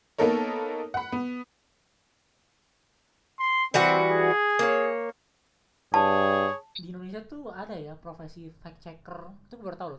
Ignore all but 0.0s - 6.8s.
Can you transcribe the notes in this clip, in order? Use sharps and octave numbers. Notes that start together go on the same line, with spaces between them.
A#3 B3 D#4 A4 A#4 C#5
F#5 B5
B3
C6
E3 G3 C4 F#4
G#4
A#3 C#5
G2 G#4 C#5 A5